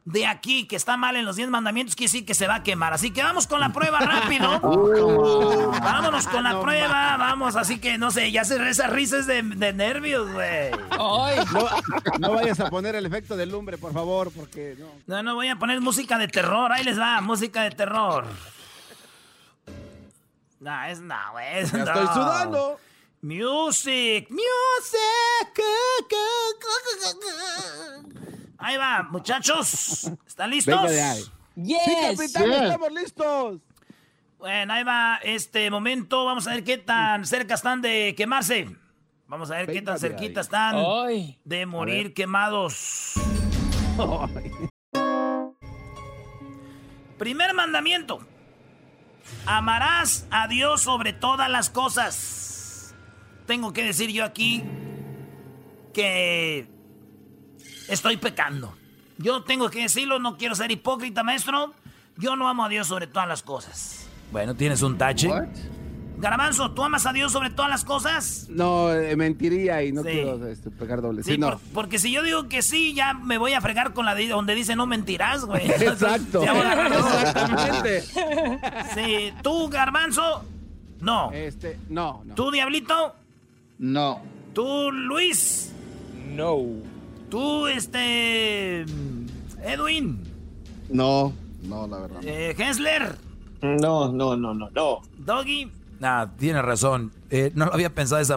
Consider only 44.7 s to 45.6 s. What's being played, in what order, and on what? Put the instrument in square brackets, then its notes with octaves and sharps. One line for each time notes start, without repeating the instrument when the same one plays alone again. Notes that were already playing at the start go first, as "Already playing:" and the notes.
[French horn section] C4 D#4 [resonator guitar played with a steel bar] C#5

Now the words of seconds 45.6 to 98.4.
Primer mandamiento. Amarás a Dios sobre todas las cosas tengo que decir yo aquí que estoy pecando. Yo tengo que decirlo, no quiero ser hipócrita, maestro. Yo no amo a Dios sobre todas las cosas. Bueno, ¿tienes un tache? Garabanzo, ¿tú amas a Dios sobre todas las cosas? No, eh, mentiría y no quiero este, pegar doble. Sí, porque si yo digo que sí, ya me voy a fregar con la de donde dice no mentirás, güey. Exacto. Exactamente. Sí, tú, Garbanzo, no. Este, no, no. ¿Tú, Diablito? No. ¿Tú, Luis? No. ¿Tú, este... Edwin? No, no, la verdad. Eh, Hensler. No, no, no, no, no. Doggy. Ah, tiene razón. Eh, no lo había pensado de esa